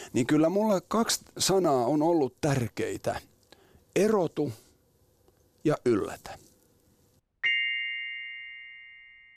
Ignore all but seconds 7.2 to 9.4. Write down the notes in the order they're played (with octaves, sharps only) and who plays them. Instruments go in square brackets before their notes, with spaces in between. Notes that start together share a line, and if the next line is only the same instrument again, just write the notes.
[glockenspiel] A#6 C7 C#7 F7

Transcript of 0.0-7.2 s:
niin kyllä mulla kaksi sanaa on ollut tärkeitä. Erotu ja yllätä.